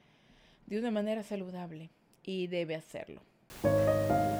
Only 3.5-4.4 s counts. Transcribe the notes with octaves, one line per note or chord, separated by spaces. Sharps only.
G#1 C#5
D#5
G#1 F5